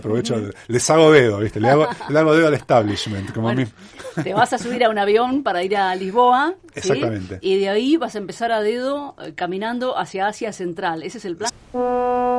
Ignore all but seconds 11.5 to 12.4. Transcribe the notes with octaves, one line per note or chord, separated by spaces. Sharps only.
B3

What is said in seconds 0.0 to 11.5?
Aprovecho, les hago dedo, ¿viste? Le hago, le hago dedo al establishment, como Bueno, a mí. te vas a subir a un avión para ir a Lisboa. ¿sí? Exactamente. Y de ahí vas a empezar a dedo eh, caminando hacia Asia Central. ¿Ese es el plan?